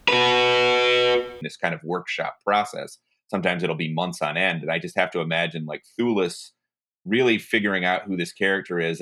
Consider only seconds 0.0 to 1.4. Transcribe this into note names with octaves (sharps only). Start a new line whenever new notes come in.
F#4 B4